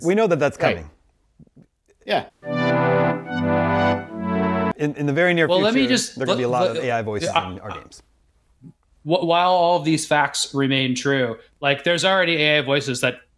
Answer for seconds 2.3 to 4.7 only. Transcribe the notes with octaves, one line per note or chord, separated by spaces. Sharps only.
C3 E3 B3 D4 D5
G2 E3 B3 D4 F#5
F#5
F#2 F#3 A3 E4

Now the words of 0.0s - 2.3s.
We know that that's Right. Coming.